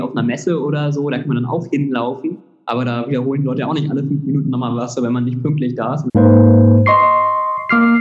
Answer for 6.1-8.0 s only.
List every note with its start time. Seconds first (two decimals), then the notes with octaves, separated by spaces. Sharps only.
6.15 G#2 A#3 B4 C5
6.86 D#5 C6 C#6 C7
7.69 A#3 D6 F6 C7